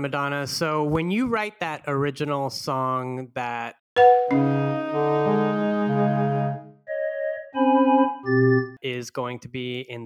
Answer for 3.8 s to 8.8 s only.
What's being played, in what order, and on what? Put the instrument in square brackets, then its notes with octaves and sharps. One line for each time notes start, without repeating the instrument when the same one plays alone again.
[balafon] B4 F#5
[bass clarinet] C#3 [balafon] C#4 [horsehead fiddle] D#4
[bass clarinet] D3
[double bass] G#3
[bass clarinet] C#3
[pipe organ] C#5 D#5
C4 C#4 C5 G#5 B5
B2 C4 G4 A6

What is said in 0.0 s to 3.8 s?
Madonna. So when you write that original song that